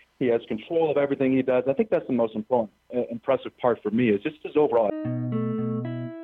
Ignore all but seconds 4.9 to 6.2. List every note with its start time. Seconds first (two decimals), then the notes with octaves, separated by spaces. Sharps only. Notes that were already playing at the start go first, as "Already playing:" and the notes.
Already playing: D#4
5.05 B2
5.32 A3
5.58 B2
5.85 E4